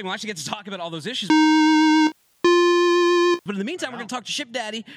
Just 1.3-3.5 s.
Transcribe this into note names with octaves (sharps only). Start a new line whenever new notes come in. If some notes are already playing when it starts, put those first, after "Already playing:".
Already playing: D#4
F4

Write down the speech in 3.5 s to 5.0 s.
But in the meantime, wow. we're going to talk to Ship Daddy.